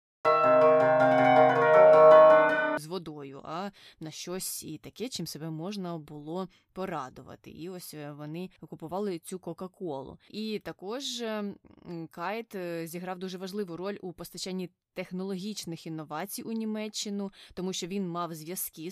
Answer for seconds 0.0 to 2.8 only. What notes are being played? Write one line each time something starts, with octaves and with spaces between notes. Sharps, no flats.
D#3 E5
C3
D#3
C3
C3 F5
F#5
C3
F#5
D#3 F5
B4
D#3
A#4
F#3 A4
D#3
D#3 B4
D4
D4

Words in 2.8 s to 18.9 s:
з водою, а на щось і таке, чим себе себе можна було порадувати. І ось е, вони купували цю Кока-Колу. І також ем, Кайт е, зіграв дуже важливу роль у постачанні технологічних інновацій у Німеччину, тому що він мав зв'язки